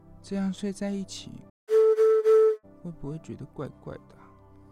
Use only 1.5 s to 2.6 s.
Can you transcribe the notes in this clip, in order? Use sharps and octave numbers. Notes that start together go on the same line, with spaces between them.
A4
A4
A4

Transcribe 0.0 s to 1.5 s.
这样睡在一起，